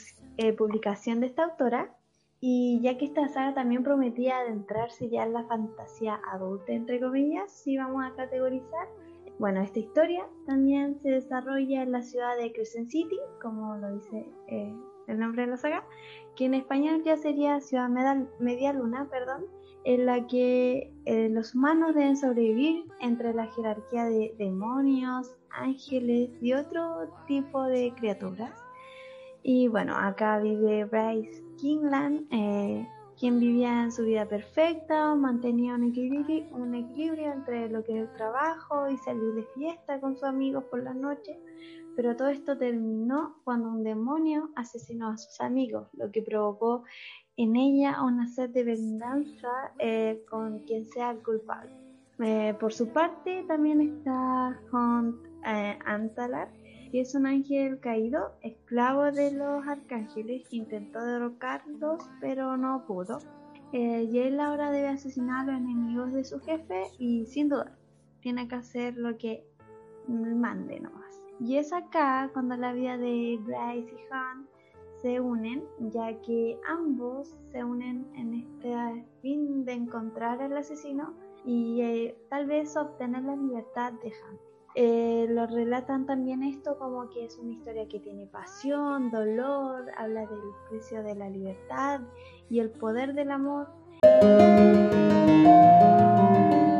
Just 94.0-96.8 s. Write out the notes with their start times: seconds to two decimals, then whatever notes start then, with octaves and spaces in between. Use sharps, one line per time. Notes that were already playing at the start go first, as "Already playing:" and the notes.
94.03 C4 D#5
94.21 G#3
94.39 F4
94.57 G#3
94.74 G#3
94.92 D#3
95.10 D#4
95.27 D#3
95.45 F3 F5
95.62 A#2
95.80 G#3
95.99 A#2
96.17 G3
96.34 D#3
96.51 D4